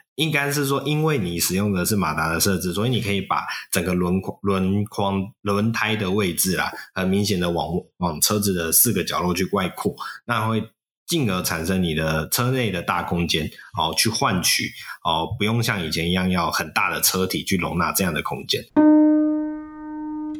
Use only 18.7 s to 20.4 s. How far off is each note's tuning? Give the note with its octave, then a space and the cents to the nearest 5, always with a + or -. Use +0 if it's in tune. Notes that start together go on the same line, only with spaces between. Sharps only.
D#4 -35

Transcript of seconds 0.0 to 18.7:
应该是说，因为你使用的是马达的设置，所以你可以把整个轮框、轮框、轮胎的位置啦，很明显的往往车子的四个角落去外扩，那会进而产生你的车内的大空间，好去换取哦，不用像以前一样要很大的车体去容纳这样的空间。